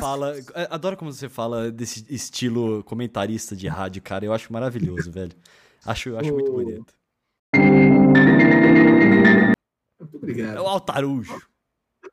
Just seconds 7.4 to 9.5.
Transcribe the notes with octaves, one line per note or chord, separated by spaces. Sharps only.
D3 G3 C4 C7
D3 G3 C4
A6
E3 A#3 D4 A#6
C7
A#6
E3 A#3 D4 A#6
C7
A#6
A2 G3 A#3 C7
A#6
A6
G3 A#3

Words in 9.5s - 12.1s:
Muito obrigado. É o Altarujo.